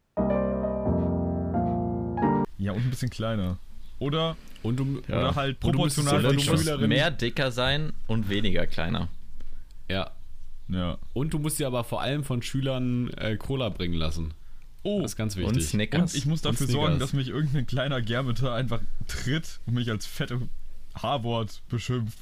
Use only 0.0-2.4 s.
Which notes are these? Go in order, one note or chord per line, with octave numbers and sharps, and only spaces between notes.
C2 C3 G3 A#3 D#5
D5
C5
D5
D#5
D#5
F2 C3 G3 A#3
C2 A#2 F3 F5
G#5
D3 G3 A#3 A#5